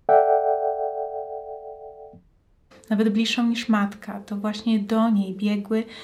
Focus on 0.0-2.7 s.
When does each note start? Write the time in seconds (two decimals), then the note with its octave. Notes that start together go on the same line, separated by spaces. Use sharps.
0.09 A4 D5 E5 F#5 G5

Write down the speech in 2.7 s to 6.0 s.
nawet bliższą niż matka. To właśnie do niej biegły